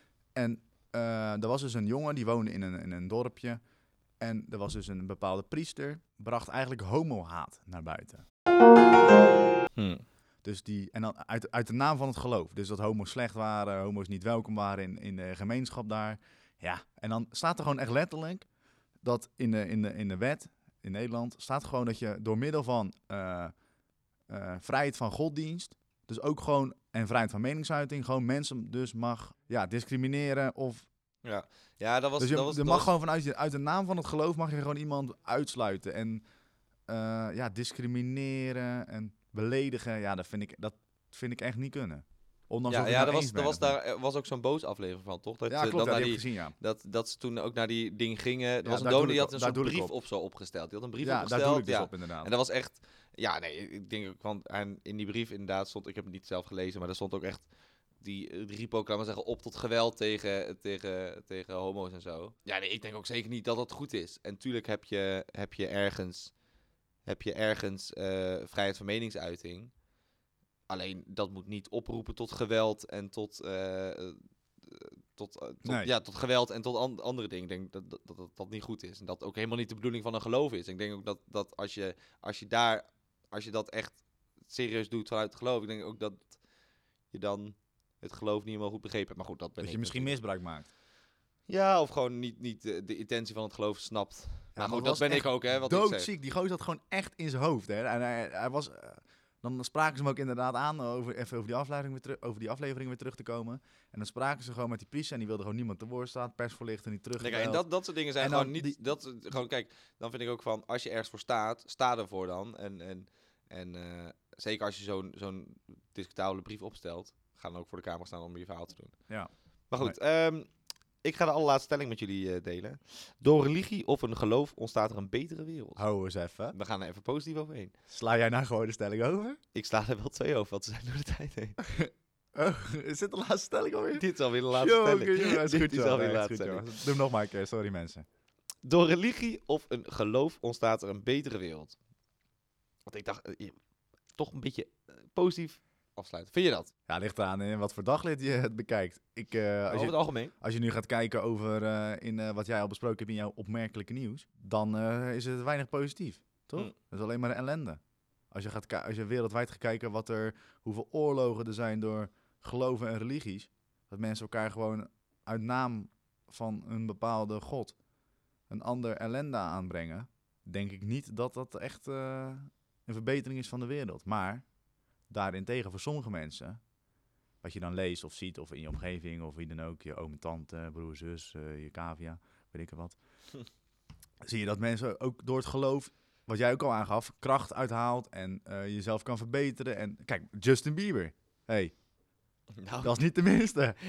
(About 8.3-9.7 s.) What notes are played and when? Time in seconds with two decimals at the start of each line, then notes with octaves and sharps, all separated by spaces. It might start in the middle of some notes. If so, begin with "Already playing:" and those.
8.46 F4
8.60 A#3 F#4
8.76 F4 G#4
8.92 F#4 A#4
9.08 G#3 G#4 C5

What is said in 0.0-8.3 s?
En eh, er was dus een jongen, die woonde in een, in een dorpje. En er was dus een bepaalde priester, bracht eigenlijk homohaat naar buiten.